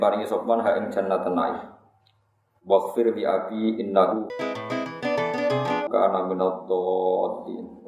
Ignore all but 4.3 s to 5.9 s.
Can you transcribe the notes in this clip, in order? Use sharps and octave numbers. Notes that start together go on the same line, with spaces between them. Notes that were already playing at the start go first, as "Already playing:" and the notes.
Already playing: B4
G#3 C4 E4
A2
G#3 C4 E4
E3
B3 D4
E3 A4
B3 D4
C3 G#4
F3 B3 D4